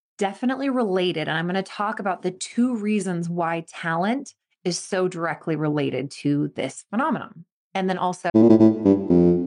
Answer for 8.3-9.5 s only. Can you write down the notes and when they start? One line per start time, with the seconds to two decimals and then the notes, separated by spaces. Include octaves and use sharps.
8.35 A2
8.42 A#2
8.49 A2
8.59 A2
8.85 G2
9.10 F2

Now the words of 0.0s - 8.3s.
definitely related. And I'm going to talk about the two reasons why talent is so directly related to this phenomenon. And then also